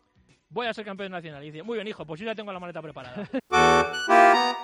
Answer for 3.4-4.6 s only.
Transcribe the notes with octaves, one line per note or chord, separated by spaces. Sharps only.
E2 F#4 A4 D6
F#6
A#3 E4 F4 G4
B3 A#5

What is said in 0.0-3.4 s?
voy a ser campeón nacional. Y dice, muy bien, hijo, pues yo ya tengo la maleta preparada.